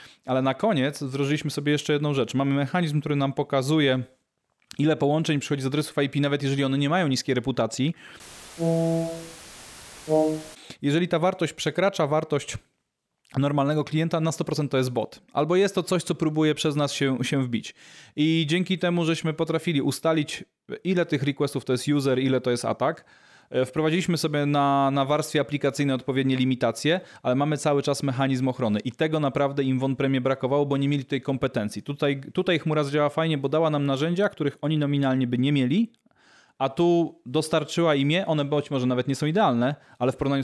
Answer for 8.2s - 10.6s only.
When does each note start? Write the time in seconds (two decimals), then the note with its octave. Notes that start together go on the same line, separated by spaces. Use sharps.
8.60 E3
10.08 D#3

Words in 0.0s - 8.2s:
ale na koniec wdrożyliśmy sobie jeszcze jedną rzecz. Mamy mechanizm, który nam pokazuje, ile połączeń przychodzi z adresów IP, nawet jeżeli one nie mają niskiej reputacji.